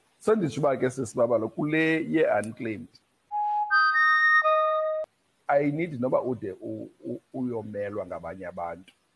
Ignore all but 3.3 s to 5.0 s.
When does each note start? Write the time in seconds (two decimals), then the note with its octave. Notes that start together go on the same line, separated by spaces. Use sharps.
3.31 G#5
3.71 D#6 G6
3.94 A#6
4.43 D#5 D#6